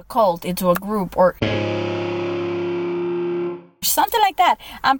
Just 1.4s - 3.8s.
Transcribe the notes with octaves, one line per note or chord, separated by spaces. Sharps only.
G#2 F3 C#4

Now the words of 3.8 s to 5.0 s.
something like that. I'm